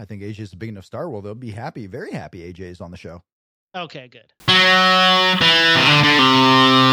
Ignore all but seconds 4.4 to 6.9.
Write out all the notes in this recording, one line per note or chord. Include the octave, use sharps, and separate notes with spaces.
F#3
E3
C3
D3
D3
C3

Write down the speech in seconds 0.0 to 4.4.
I think AJ is a big enough star. Well, they'll be happy, very happy AJ is on the show. Okay, good.